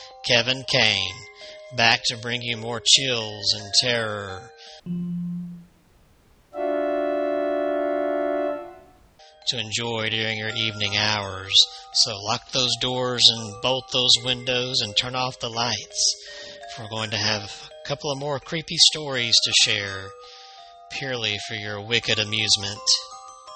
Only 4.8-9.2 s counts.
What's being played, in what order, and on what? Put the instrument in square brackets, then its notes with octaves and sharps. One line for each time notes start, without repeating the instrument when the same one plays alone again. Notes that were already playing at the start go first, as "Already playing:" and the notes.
[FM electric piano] F3
[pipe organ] D4 F4 F#4 E5